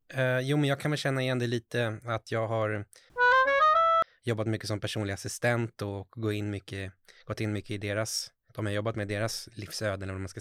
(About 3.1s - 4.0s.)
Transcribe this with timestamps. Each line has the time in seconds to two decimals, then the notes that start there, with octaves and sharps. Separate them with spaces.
3.18 B4
3.32 C5
3.46 C#5
3.60 D#5
3.75 E5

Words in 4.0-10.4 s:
jobbat mycket som personlig assistent och gå in mycket, gått in mycket i deras, de har jobbat med deras livsöden eller vad man ska